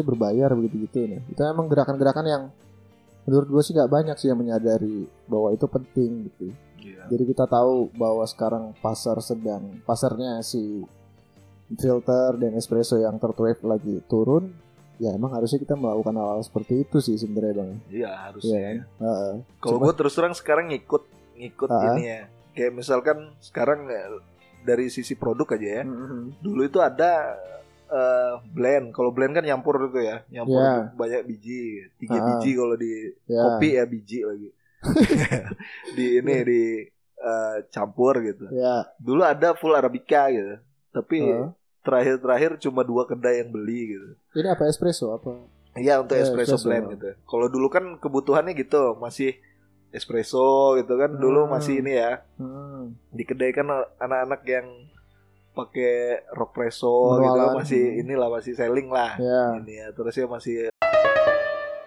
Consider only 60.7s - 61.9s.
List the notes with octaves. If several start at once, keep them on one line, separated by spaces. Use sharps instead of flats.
E5
D#5
C#5
D#5
D5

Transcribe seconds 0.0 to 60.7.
berbayar begitu gitu nah. Itu emang gerakan-gerakan yang menurut gue sih nggak banyak sih yang menyadari bahwa itu penting gitu. Iya. Jadi kita tahu bahwa sekarang pasar sedang pasarnya si filter dan espresso yang wave lagi turun. Ya emang harusnya kita melakukan hal-hal seperti itu sih sebenarnya bang. Iya Iya harusnya. kan? Heeh. Kalau Cuma- gue terus terang sekarang ngikut ngikut Ah. ini ya. Kayak misalkan sekarang eh, dari sisi produk aja ya. Mhm. Dulu itu ada eh, blend. Kalau blend kan nyampur itu ya, nyampur Iya. banyak biji, tiga Ah. biji kalau di Ya. kopi ya biji lagi. di ini di eh, campur gitu. Ya. Dulu ada full arabica gitu. Tapi Heeh. terakhir-terakhir cuma dua kedai yang beli gitu. Ini apa espresso apa? Iya untuk Eh, espresso, espresso. blend gitu. Kalau dulu kan kebutuhannya gitu, masih espresso gitu kan. Dulu Hmm. masih ini ya. Hmm. Di kedai kan anak-anak yang pakai rock presso gitu kan masih inilah masih selling lah. Ya. Ini ya terus ya masih